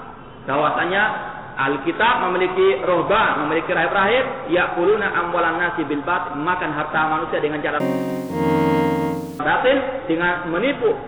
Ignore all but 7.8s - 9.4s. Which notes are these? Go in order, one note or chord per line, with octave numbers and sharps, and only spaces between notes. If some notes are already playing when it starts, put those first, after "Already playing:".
Already playing: C#3 F#3 C4 D#4
F2 D#3 A#3 C#4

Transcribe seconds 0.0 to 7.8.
bahwasanya Alkitab memiliki rohban, memiliki rahib-rahib, yakuluna amwalan nasi bil batil, makan harta manusia dengan cara